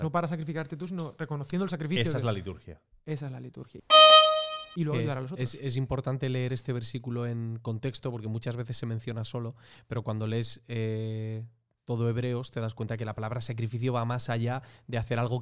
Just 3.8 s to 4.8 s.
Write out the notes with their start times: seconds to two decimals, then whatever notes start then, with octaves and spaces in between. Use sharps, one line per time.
3.91 D#5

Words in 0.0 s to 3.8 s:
No para sacrificarte tú, sino reconociendo el sacrificio. Esa de- es la liturgia. Esa es la liturgia.